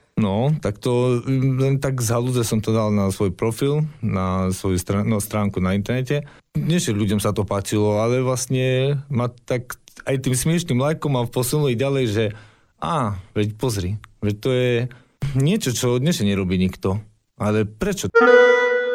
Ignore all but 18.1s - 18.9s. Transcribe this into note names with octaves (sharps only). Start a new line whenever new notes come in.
A#4
B3
B4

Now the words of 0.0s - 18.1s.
No, tak to len tak z halúze som to dal na svoj profil, na svoju strán, no, stránku na internete. Nie, že ľuďom sa to páčilo, ale vlastne ma tak aj tým smiešným lajkom ma posunuli ďalej, že a, veď pozri, veď to je niečo, čo dnes nerobí nikto. Ale prečo